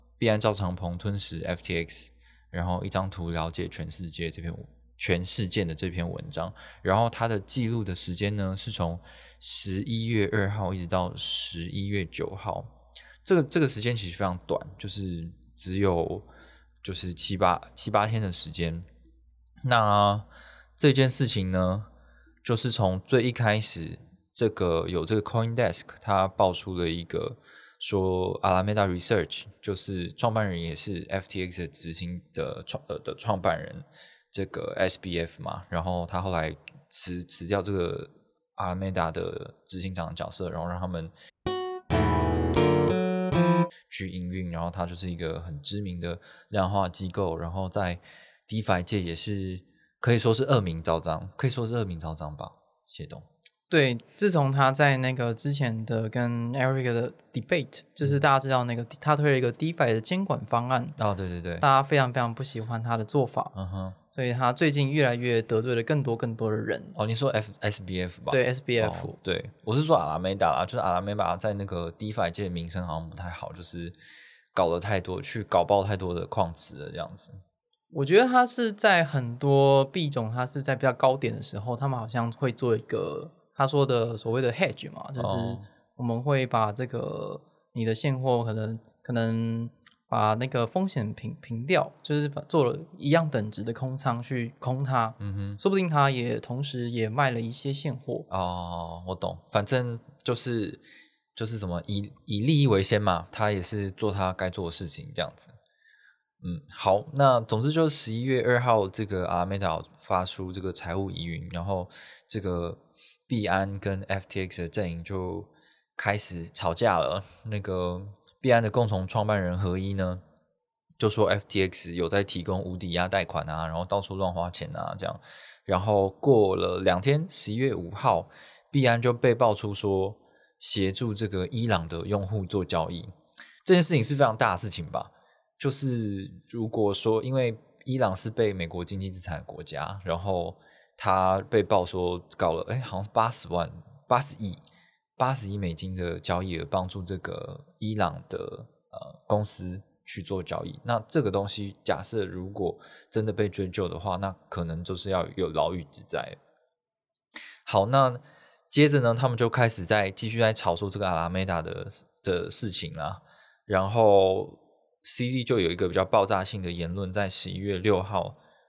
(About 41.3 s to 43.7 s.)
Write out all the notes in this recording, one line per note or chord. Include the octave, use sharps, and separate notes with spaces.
F#4
E2 G#2 B2 E3 A3
F#2 D3 A#3 F4 A#4
F#3
D3 E3 F3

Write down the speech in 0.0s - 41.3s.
必安赵长鹏吞噬 FTX，然后一张图了解全世界这篇全世界的这篇文章，然后它的记录的时间呢是从十一月二号一直到十一月九号，这个这个时间其实非常短，就是只有就是七八七八天的时间。那这件事情呢，就是从最一开始，这个有这个 CoinDesk 它爆出了一个。说 Alameda Research 就是创办人也是 FTX 的执行的创呃的创办人，这个 SBF 嘛，然后他后来 辞辞掉这个 Alameda 的执行长的角色，然后让他们